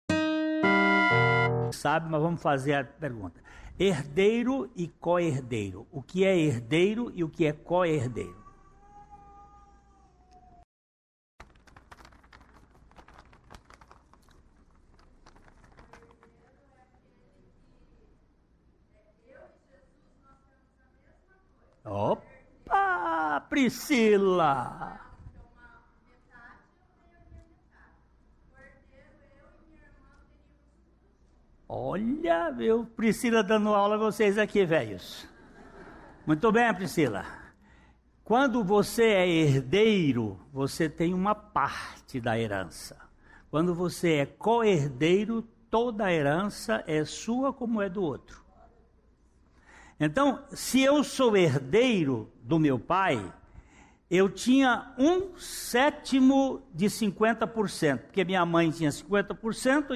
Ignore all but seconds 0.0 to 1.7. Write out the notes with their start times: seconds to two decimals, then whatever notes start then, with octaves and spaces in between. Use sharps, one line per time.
0.09 D#4
0.63 G3 F5 B5
1.10 E1